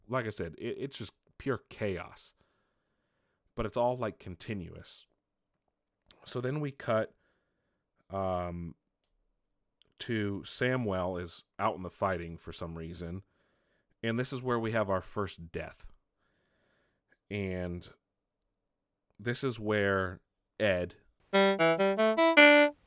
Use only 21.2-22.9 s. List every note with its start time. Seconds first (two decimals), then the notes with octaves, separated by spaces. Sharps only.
21.34 G3
21.59 E3
21.79 G3
21.98 A3
22.17 E4
22.37 D4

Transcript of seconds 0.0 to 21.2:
Like I said, it, it's just pure chaos. But it's all like continuous. So then we cut um, to Samwell is out in the fighting for some reason. And this is where we have our first death. And this is where Ed,